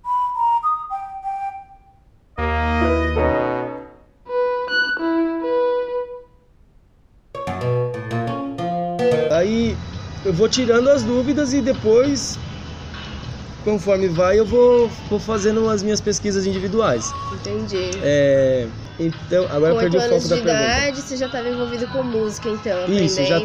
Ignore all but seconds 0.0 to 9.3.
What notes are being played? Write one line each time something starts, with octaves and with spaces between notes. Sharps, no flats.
B5
A#5
D#6
G5
G5
D#2 A#3 D#5
E4 B4
B2 C#4 D#4 A4
B4
F#6
E4
B4
C#5
F#2
B2
A2
A#2
C#4
F3
B3
D#3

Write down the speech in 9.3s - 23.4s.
Aí eu vou tirando as dúvidas e depois, conforme vai, eu vou, vou fazendo as minhas pesquisas individuais. Entendi. É, então agora com eu perdi o foco da pergunta. idade, você já estava envolvido com música, então, Isso, já aprendendo.